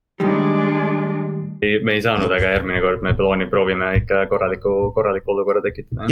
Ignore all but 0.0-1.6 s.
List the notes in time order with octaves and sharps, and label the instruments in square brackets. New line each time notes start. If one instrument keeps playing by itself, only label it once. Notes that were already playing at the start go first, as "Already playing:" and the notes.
[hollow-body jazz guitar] A2 D#3 G3 [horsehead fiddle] G#3 D4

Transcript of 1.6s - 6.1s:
ei, me ei saanud, aga järgmine kord me plaani proovime ikka korraliku, korraliku olukorra tekitada.